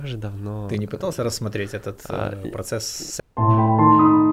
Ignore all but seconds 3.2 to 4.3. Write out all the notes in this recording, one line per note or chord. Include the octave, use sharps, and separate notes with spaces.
A2 A5 C6
A3 G5 B5
D#3 A5 C6
D#4 B5 D#6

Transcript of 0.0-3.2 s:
вже давно. Ты не пытался рассмотреть этот А, э, и- процесс с